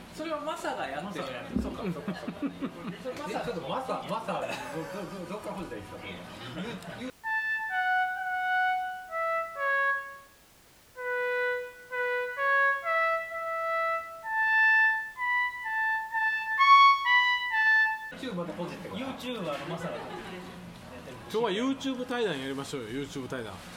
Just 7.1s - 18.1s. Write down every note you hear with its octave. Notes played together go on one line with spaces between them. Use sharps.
A5
F#5
F#5
E5
C#5
B4
B4
C#5
E5
E5
A5
B5
A5
A5
C#6
B5
A5